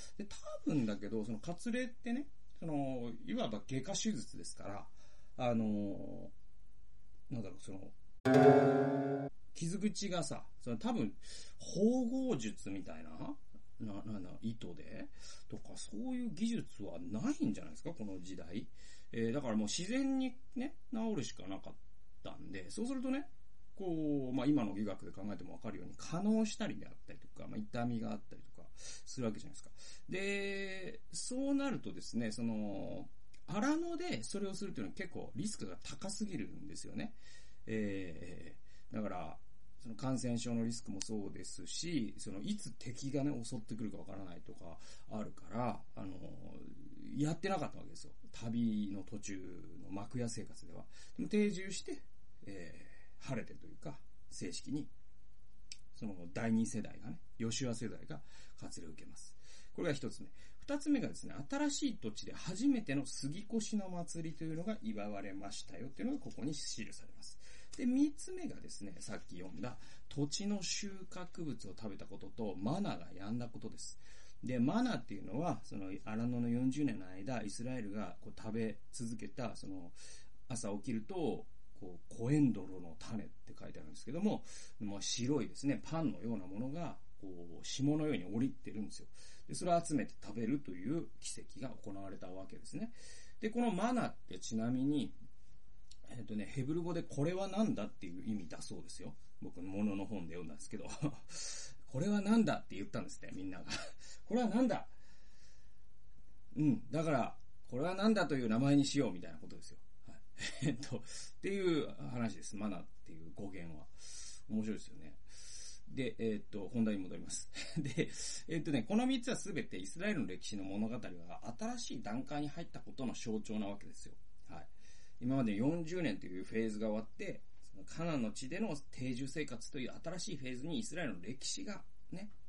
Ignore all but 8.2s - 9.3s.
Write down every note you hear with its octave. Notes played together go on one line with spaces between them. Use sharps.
C3
D3
C#3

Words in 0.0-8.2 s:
で、多分だけど、その割礼ってね、その、いわば外科手術ですから、あの、なんだろう、その、